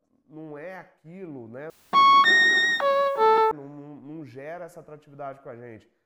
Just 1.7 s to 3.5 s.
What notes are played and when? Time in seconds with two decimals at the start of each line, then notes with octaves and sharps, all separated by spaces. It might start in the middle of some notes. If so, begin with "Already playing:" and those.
1.94 C#6
2.26 A#6
2.83 C#5
3.18 A4